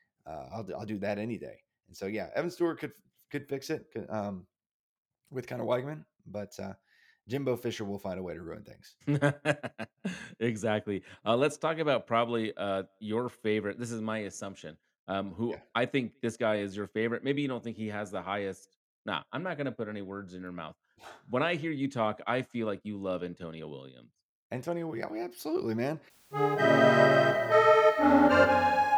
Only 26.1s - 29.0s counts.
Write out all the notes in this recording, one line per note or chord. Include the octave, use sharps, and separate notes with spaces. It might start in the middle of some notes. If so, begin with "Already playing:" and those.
D3 G#4
A#2 C#3 G3 D#5 E5 G6
A4 D#5
E2 C#4 D4
F#2 C5 D5 F6
G#5